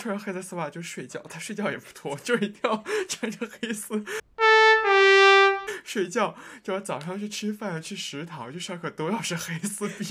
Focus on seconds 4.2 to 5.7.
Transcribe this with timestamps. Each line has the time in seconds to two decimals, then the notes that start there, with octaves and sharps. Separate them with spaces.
4.40 A4
4.86 G4